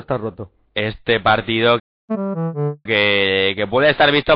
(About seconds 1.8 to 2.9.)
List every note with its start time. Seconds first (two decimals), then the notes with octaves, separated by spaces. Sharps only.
2.10 A3
2.16 G3
2.35 E3
2.55 D3